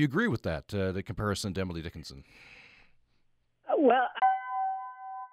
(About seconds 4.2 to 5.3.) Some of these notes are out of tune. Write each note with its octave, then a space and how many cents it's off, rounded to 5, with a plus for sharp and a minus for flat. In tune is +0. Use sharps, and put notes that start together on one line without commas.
G5 -40 B5 +35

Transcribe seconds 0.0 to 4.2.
you agree with that, uh, the comparison to Emily Dickinson. Well,